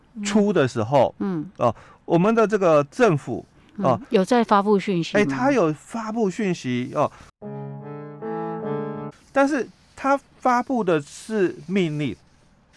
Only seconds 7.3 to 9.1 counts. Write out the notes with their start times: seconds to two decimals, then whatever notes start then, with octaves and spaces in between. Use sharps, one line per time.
7.41 C#3 G#3
7.82 D3
8.22 E3 A3
8.63 D3 G#3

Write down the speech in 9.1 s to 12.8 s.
但是他发布的是命令，